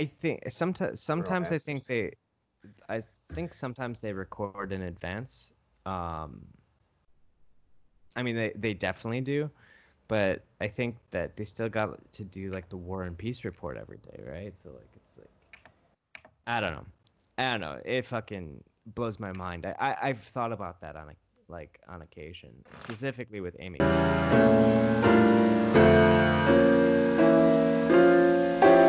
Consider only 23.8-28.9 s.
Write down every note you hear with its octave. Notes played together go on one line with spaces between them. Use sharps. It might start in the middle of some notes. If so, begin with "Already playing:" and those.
Already playing: E2 C#3 E3 G3
A#2 A3 C#4
A2 G3 D4 F4 A#4
F2 D3 F3 A3
F3 A#3 C#4
E3 A#3 C#4 E4
F3 C#4 F4
F3 C#4 E4 G4 C#5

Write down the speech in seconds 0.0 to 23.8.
think sometimes sometimes I think they I think sometimes they record in advance. Um I mean they, they definitely do, but I think that they still got to do like the war and peace report every day, right? So like it's like I don't know. I don't know. It fucking blows my mind. I, I I've thought about that on a like on occasion, specifically with Amy